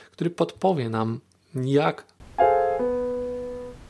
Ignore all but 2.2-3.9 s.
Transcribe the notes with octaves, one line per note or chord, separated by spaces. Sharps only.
G#4 A4 C5 F5 G#5
B3